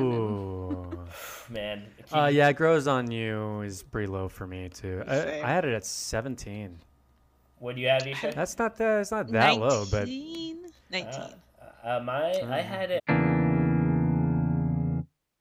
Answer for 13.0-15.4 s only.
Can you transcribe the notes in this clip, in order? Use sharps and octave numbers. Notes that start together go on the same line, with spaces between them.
E2 C#3 E3 A#3 D4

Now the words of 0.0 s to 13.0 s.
Ooh, man. Uh, yeah, it grows on you is pretty low for me too. I, I had it at 17. What do you have, Ahse? That's not that. It's not that 19, low, but 19. Uh, uh, my I had it.